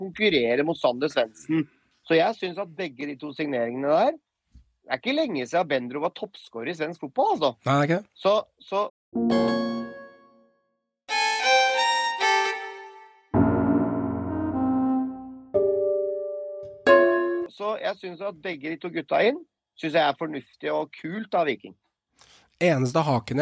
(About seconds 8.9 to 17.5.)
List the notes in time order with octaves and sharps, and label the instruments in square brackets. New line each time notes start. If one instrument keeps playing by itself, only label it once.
[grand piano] F3 A#3
[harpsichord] C2 C#5 C6
C#5
[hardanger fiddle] A4 G#5
C5 G5
A#5
G4 A4
[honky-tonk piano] A#1 F#2 [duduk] D4
[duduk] D#4
C4
[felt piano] G4 G#4 D5
[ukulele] F4 C#5 [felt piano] E5